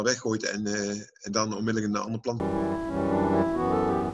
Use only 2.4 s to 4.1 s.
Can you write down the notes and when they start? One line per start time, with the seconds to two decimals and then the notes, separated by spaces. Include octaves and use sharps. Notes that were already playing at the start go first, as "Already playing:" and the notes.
Already playing: F#2 E3 G3
2.54 E4
2.86 F#2 E3 G3 C#4
3.09 D4
3.32 E4
3.54 F#2 E3 B3 F#4
3.71 A4
3.88 G4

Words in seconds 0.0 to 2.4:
weggooit en, en dan onmiddellijk een ander plan